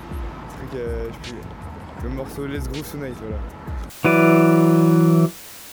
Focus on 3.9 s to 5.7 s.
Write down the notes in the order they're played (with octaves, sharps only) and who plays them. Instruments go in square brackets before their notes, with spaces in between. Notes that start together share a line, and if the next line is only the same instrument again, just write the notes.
[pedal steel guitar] E3 F#3 E4 B4 D5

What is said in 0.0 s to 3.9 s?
truc, euh, je sais plus, le morceau Let's Groove Tonight, voilà.